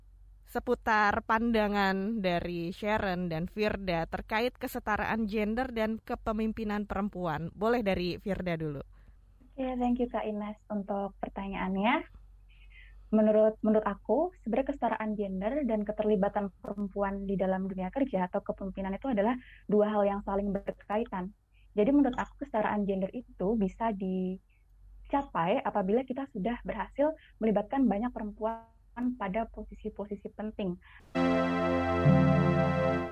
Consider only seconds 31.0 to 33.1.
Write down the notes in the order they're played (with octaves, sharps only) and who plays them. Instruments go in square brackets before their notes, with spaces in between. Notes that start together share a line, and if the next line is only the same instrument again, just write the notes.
[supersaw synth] F2 C4 E5
[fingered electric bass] D3 F#3